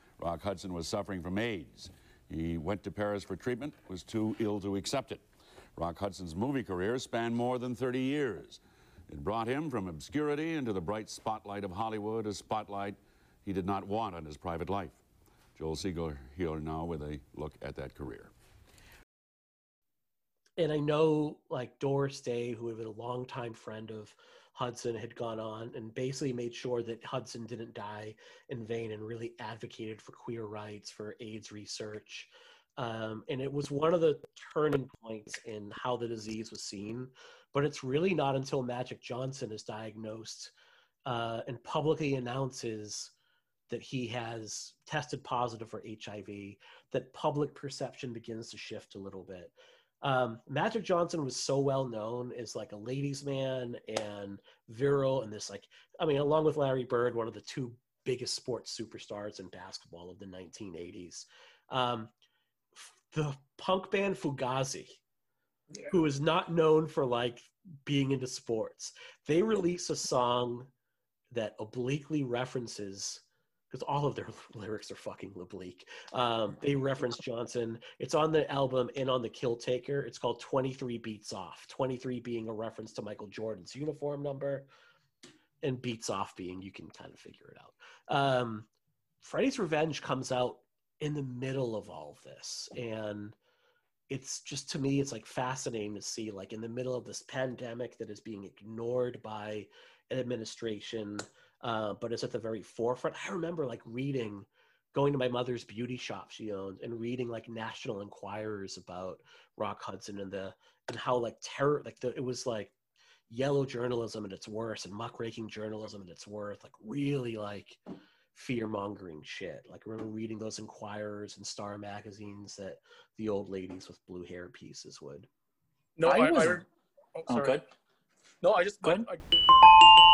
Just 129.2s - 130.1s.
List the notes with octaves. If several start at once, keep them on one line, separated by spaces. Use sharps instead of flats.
F#7
C6
A5
F7
F#7